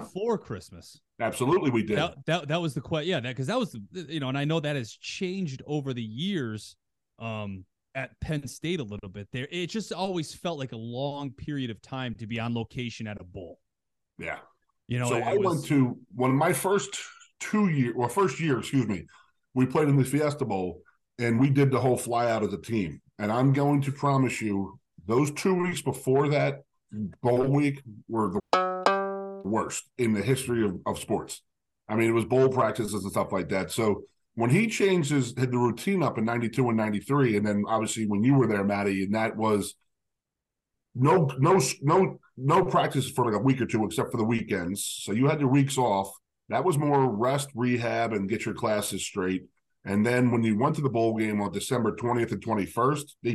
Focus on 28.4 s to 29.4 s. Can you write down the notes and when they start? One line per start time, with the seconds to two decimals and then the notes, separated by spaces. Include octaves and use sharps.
28.53 F#3
28.86 G3